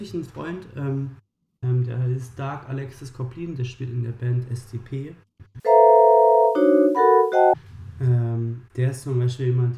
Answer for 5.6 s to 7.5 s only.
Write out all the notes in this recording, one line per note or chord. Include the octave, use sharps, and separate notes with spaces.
A4 B4 C5 E5 F5 A#5
D4 D#4 F#4 C5 C#5
F#4 A4 A#4 F#5 B5
F#4 C5 D#5 F#5 G5 A5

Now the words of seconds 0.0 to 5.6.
ich einen Freund, ähm, ähm, der heißt Dark Alexis Koplin, der spielt in der Band STP.